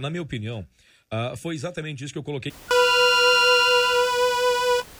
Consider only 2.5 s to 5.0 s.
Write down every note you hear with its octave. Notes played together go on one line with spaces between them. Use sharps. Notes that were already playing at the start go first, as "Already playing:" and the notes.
B4 F6